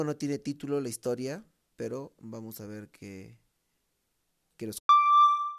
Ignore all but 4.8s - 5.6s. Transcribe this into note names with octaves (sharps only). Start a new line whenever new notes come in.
D6